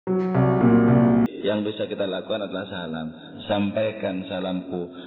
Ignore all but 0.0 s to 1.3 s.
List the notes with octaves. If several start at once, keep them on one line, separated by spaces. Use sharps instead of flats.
F#3
C2
A#2
C2